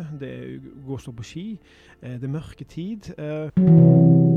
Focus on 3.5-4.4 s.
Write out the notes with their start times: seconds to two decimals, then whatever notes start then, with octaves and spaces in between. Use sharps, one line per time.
3.57 F#3
3.67 E3
3.78 C3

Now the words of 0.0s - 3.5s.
det er å gå og stå på ski, uh, det er mørke tid.